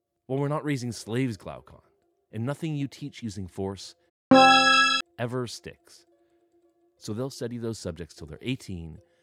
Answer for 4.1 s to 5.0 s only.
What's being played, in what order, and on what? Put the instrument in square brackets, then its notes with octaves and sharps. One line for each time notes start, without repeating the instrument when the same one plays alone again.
[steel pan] C4 [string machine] E6 G#6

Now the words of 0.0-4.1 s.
Well, we're not raising slaves, Glaucon, and nothing you teach using force